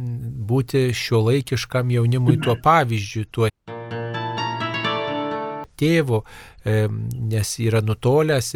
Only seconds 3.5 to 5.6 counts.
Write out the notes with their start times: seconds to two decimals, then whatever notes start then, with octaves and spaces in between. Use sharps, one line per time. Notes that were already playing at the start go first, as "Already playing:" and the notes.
3.68 A#2
3.91 A#2
4.14 E4 A5
4.37 C#4 A#5
4.60 E4 E5
4.74 C#5
4.84 A3 D5
5.07 D3
5.31 A3